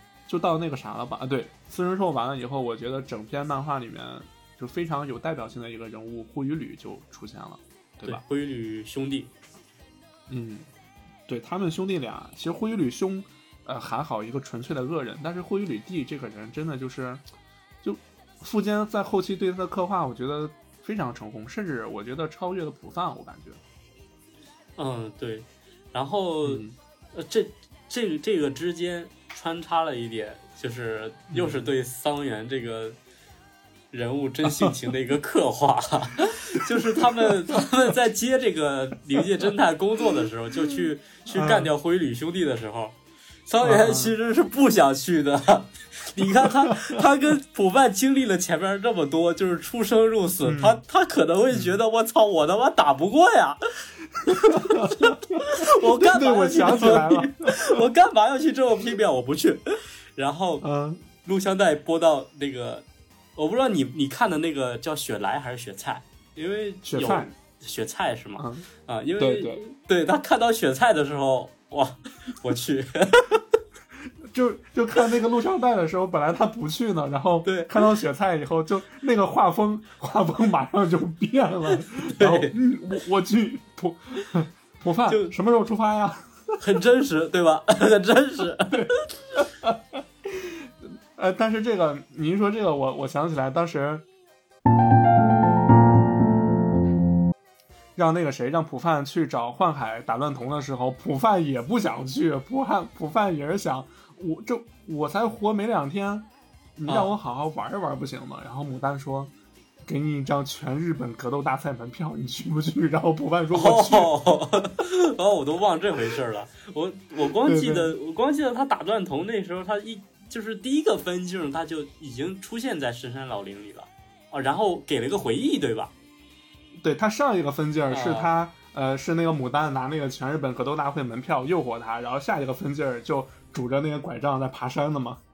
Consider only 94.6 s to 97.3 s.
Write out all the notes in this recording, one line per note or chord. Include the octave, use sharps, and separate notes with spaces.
A#2 A5
G5
A#2 G5
F5
A3 F5
G5
F3 A5
A#5
A#2 A#5
A#2
A3
F3
F2
F2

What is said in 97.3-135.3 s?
让那个谁让普范去找幻海打乱童的时候，普范也不想去，普汉普范也是想我这我才活没两天，你让我好好玩一玩不行吗？然后牡丹说。给你一张全日本格斗大赛门票，你去不去？然后不办说我去。哦，哦，我都忘这回事了。我我光记得，对我光记得他打断头那时候，他一就是第一个分镜，他就已经出现在深山老林里了。哦，然后给了个回忆，对吧？对他上一个分镜儿是啊他、呃是那个牡丹拿那个全日本格斗大会门票诱惑他，然后下一个分镜就拄着那个拐杖在爬山的嘛。